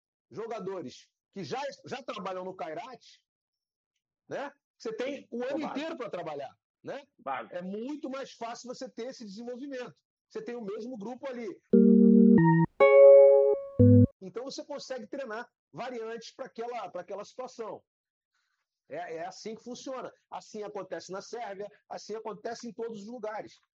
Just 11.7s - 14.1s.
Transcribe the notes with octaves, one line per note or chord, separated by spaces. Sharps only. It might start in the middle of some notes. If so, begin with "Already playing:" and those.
G3 A#3
E3 A#5
G#4 C#5
G#2 B3